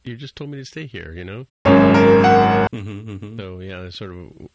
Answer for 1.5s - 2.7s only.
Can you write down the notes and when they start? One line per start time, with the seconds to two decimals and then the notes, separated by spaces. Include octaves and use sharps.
1.65 G#1 F#2 C#3 C#5
1.94 A#4
2.24 F#5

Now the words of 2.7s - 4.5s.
Mm-hmm, mm-hmm. So yeah, it's sort of.